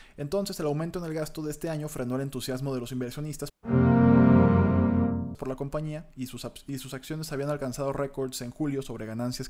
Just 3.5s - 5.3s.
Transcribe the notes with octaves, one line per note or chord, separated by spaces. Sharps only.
F#1 F2 C3 G3 A#3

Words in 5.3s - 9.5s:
por la compañía y sus, y sus acciones habían alcanzado récords en julio sobre ganancias